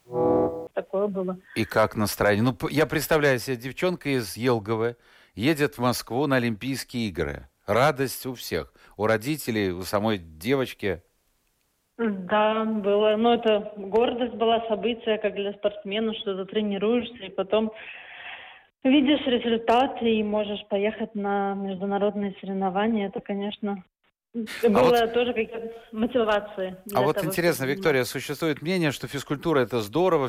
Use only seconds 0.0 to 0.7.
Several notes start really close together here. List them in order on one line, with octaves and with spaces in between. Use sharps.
B2 E3 G#2 E2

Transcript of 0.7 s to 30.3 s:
такое было. И как настроение? Ну, я представляю себе, девчонка из Елговы едет в Москву на Олимпийские игры. Радость у всех. У родителей, у самой девочки. Да, было. Ну, это гордость была, событие, как для спортсмена, что ты тренируешься, и потом видишь результаты и можешь поехать на международные соревнования, это, конечно, а было вот, тоже какие-то мотивации. А вот того, интересно, чтобы... Виктория, существует мнение, что физкультура это здорово,